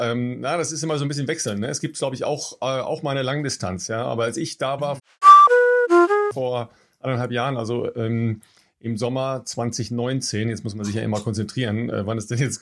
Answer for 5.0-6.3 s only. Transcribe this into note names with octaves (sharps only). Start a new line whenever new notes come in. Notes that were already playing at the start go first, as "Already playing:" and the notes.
D6
B4
F4
G#4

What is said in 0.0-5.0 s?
Ähm, na, das ist immer so ein bisschen wechseln. Ne? Es gibt, glaube ich, auch äh, auch mal eine Langdistanz. Ja, aber als ich da war mhm.